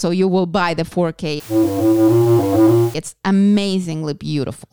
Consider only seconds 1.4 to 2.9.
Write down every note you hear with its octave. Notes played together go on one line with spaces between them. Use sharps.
A2
G2
A2
A2
A#2
A#2
G2
A2
A#2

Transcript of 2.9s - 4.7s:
It's amazingly beautiful.